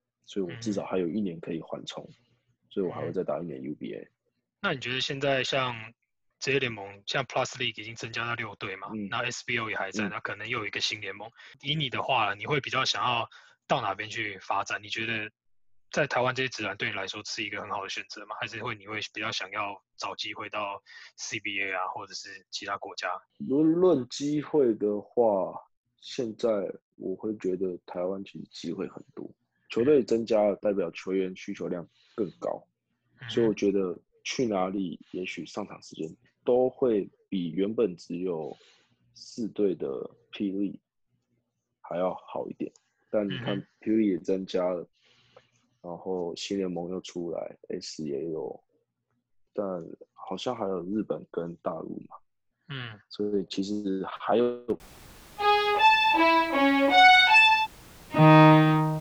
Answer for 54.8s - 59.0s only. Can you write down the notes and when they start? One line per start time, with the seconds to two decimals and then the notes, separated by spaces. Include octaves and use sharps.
55.41 G#4
55.79 A5
56.18 E4
56.53 C#4
56.91 F#5
57.30 A5
58.14 D#3 D#4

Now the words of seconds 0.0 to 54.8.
所以我至少还有一年可以缓冲，所以我还会再打一年 UBA。那你觉得现在像 职业联盟，像 Plus League 已经增加到六队嘛？嗯那 SBO 也还在，嗯那可能又有一个新联盟。以你的话，你会比较想要到哪边去发展？你觉得在台湾这些职篮对你来说是一个很好的选择吗？还是会你会比较想要找机会到 CBA 啊，或者是其他国家？如论机会的话，现在我会觉得台湾其实机会很多，球队增加了，代表球员需求量更高，所以我觉得去哪里，也许上场时间都会比原本只有四队的霹雳还要好一点。但你看 p u 也增加了，然后新联盟又出来，S 也有，但好像还有日本跟大陆嘛。嗯所以其实还有